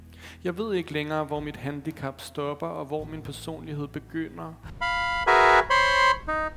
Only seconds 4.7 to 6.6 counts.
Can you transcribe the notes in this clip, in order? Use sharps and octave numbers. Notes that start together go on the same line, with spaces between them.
F5 B5
F#4 G#4 A#4 B4 E5 G#5
C5 C#5 B5 C6
D#4